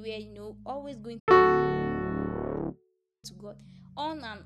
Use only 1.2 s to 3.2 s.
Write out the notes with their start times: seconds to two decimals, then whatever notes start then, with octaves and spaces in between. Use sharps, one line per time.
1.28 D1 F#4 A4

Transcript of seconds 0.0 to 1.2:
were you know always going